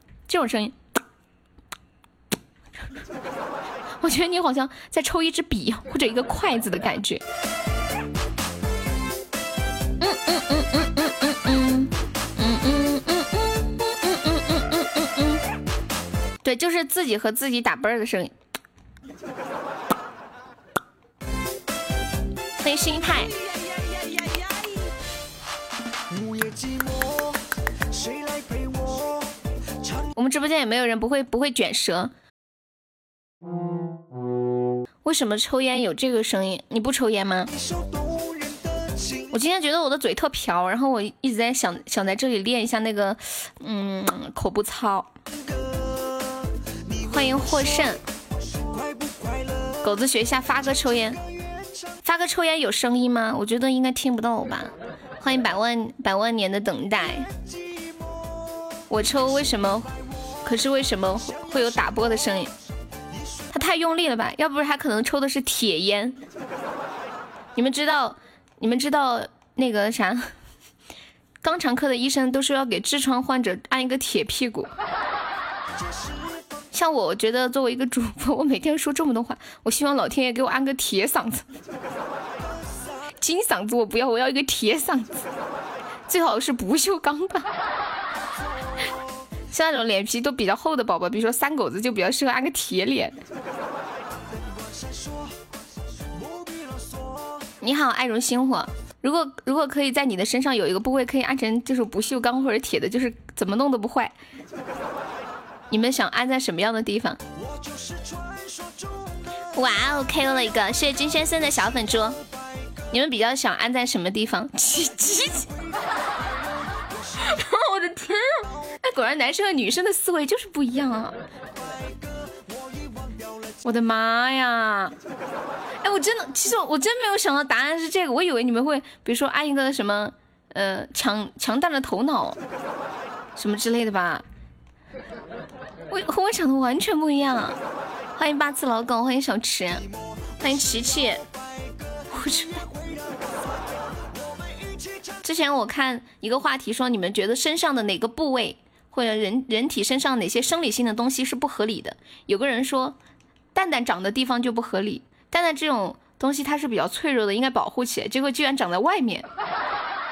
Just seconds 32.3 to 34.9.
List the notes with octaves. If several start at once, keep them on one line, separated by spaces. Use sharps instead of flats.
E3 F3
B2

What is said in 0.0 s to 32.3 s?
这种声音？我觉得你好像在抽一支笔或者一个筷子的感觉。嗯嗯嗯嗯嗯嗯嗯嗯嗯嗯嗯嗯嗯嗯，对，就是自己和自己打啵儿的声音。欢迎心态。我们直播间也没有人不会不会卷舌，